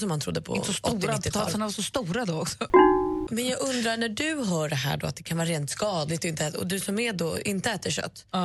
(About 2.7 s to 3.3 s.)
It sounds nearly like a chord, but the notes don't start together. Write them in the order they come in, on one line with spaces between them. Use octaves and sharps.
F#4 D4 D#4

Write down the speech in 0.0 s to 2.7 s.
som man trodde på Inte så stora, 80-90-talet. potatisarna var så stora då också.